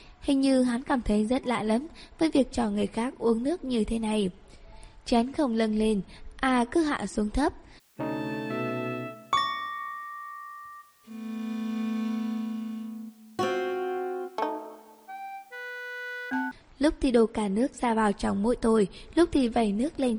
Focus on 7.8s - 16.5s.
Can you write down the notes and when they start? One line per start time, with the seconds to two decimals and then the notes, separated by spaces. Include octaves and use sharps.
7.99 D2 C3 A3 C#4 D#4 A5
8.50 B2 E5
9.33 C#6 D6 A#6
11.09 A3 B3
13.39 C4 F4 F#4
14.38 A3 D#4
15.08 G5
15.52 B4
16.31 C4 F#5 A5